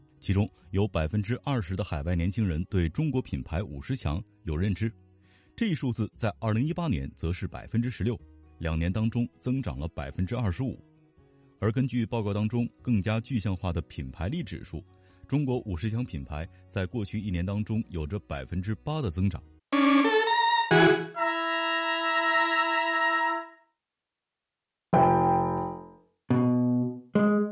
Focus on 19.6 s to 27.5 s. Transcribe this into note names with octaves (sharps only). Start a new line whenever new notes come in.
C#4 D4
A4
A#5
E3 F#4 G#4
E4 E5 A#5
F1 G5
B2
G#3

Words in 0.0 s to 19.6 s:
其中有百分之二十的海外年轻人对中国品牌五十强有认知，这一数字在二零一八年则是百分之十六，两年当中增长了百分之二十五。而根据报告当中更加具象化的品牌力指数。中国五十强品牌在过去一年当中有着百分之八的增长，